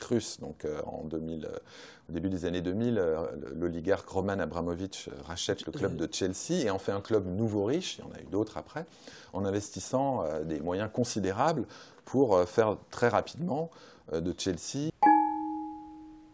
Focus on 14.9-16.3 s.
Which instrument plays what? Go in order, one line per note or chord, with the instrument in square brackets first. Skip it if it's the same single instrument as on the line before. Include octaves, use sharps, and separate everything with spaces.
[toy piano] D#4 G#5